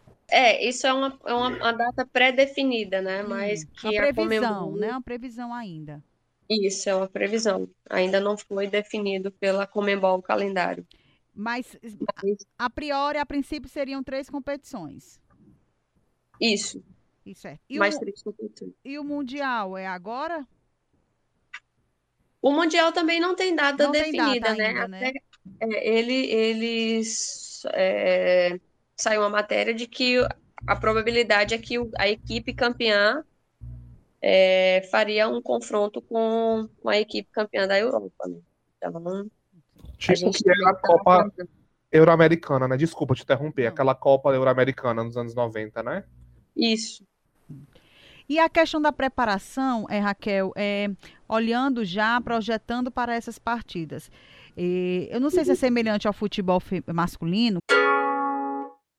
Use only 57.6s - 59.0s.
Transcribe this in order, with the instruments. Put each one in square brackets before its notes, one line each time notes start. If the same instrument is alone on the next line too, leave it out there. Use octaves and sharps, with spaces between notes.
[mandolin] B3 C#4 G#4 C#6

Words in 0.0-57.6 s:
É, isso é uma, é uma, uma data pré-definida, né? Hum, Mas que uma previsão, Comembol... né? Uma previsão ainda. Isso, é uma previsão. Ainda não foi definido pela Comembol o calendário. Mas, Mas, a priori, a princípio, seriam três competições. Isso. Isso é. E Mais o, três competições. E o Mundial é agora? O Mundial também não tem data não definida, tem data né? Ainda, né? É, ele, eles é, saiu uma matéria de que a probabilidade é que a equipe campeã é, faria um confronto com, com, a equipe campeã da Europa, né? Então, tipo que é a Copa Euro-Americana, né? Desculpa te interromper, aquela Copa Euro-Americana nos anos 90, né? Isso. E a questão da preparação, é, Raquel, é, olhando já, projetando para essas partidas. E eu não sei se é semelhante ao futebol masculino,